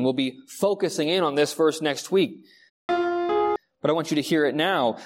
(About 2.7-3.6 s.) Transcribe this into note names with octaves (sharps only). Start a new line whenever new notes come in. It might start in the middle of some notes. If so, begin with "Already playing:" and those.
F4
G#4